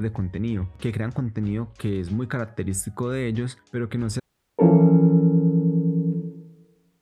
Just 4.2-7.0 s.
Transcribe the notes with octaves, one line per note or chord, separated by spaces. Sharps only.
E3 F3 C#4 A4 A#4